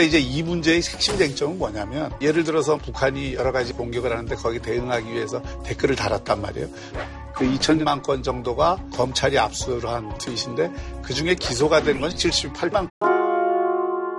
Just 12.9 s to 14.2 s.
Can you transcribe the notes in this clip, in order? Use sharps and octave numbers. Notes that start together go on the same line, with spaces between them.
G#3 F4 F#4